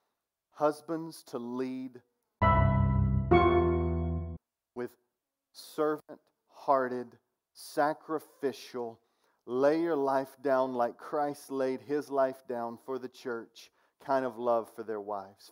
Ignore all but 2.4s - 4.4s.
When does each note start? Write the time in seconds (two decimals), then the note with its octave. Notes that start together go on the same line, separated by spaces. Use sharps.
2.42 F#1 C2 G2 E5 B5
3.31 E2 F4 G4 C#6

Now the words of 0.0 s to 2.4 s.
husbands to lead